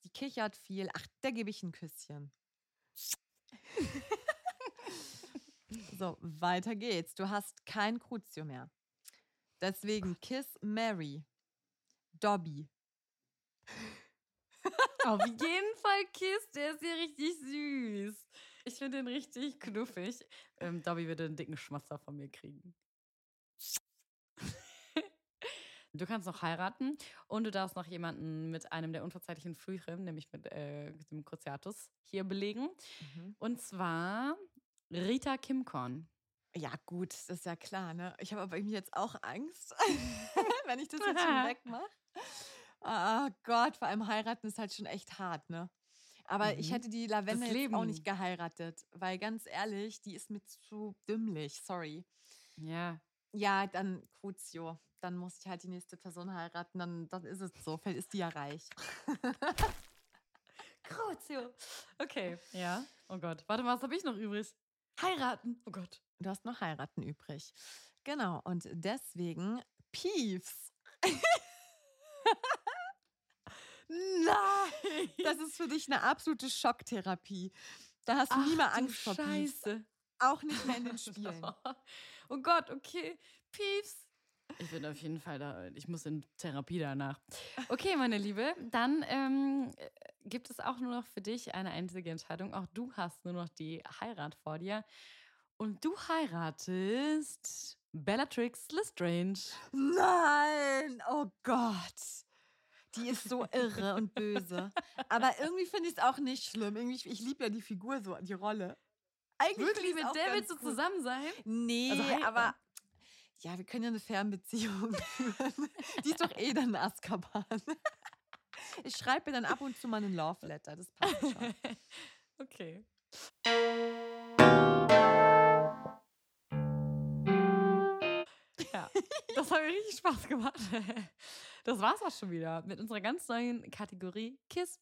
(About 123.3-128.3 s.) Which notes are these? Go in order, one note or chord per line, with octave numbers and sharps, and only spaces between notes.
A#3 B5
D#2 B2 C#4 F4 G4
D#3 A3 C4 A4
D2
F#3 G#3 G4
F4 D#5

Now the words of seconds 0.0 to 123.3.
die kichert viel. Ach, der gebe ich ein Küsschen. so, weiter geht's. Du hast kein Crucio mehr. Deswegen Kiss Mary. Dobby. Auf jeden Fall Kiss, der ist ja richtig süß. Ich finde den richtig knuffig. Ähm, Dobby würde einen dicken Schmatzer von mir kriegen. Du kannst noch heiraten und du darfst noch jemanden mit einem der unverzeihlichen Flüche, nämlich mit äh, dem Cruciatus, hier belegen. Und zwar Rita Kimcorn. Ja, gut, das ist ja klar, ne? Ich habe aber irgendwie jetzt auch Angst, wenn ich das jetzt schon wegmache. Ah Gott, vor allem heiraten ist halt schon echt hart, ne? Aber ich Mhm. hätte die Lavende jetzt auch nicht geheiratet, weil ganz ehrlich, die ist mir zu dümmlich, sorry. Ja. Ja, dann Crucio. Dann muss ich halt die nächste Person heiraten, dann, dann ist es so. Vielleicht ist die ja reich. Crucio. Okay. Ja. Oh Gott. Warte mal, was habe ich noch übrig? Heiraten. Oh Gott. Du hast noch heiraten übrig. Genau, und deswegen Peeves. Nein. Das ist für dich eine absolute Schocktherapie. Da hast du nie mehr Ach Angst vor. Scheiße. Auch nicht mehr in den Spielen. Oh Gott, okay. Pieps. Ich bin auf jeden Fall da. Ich muss in Therapie danach. Okay, meine Liebe, dann ähm, äh, gibt es auch nur noch für dich eine einzige Entscheidung. Auch du hast nur noch die Heirat vor dir. Und du heiratest Bellatrix Lestrange. Nein, oh Gott. Die ist so irre und böse. Aber irgendwie finde ich es auch nicht schlimm. Irgendwie, ich, liebe ja die Figur so, die Rolle. Eigentlich find ich's mit du gut. zusammen sein? Nee, Also aber ja, wir können ja eine Fernbeziehung führen. Die ist doch eh dann Azkaban. Ich schreibe ihr dann ab und zu mal einen Love Letter. Das passt schon. Okay.